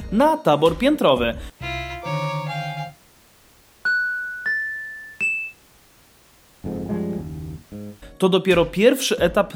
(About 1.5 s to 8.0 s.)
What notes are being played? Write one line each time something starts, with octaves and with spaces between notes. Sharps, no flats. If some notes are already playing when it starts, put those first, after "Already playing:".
C2 E4 F4
D3 D#3 C5 C#5 A#5 D6
F5 G5 G#5
F#6
A6
E7
F#1 F2 G#2
F#2 F3 G3 G#3
F#1 D#2
G#2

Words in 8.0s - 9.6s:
To dopiero pierwszy etap